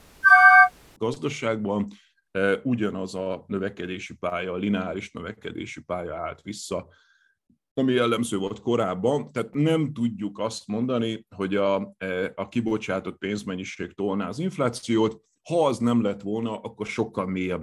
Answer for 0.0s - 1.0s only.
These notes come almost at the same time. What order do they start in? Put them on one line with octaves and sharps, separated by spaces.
G6 D6 F#5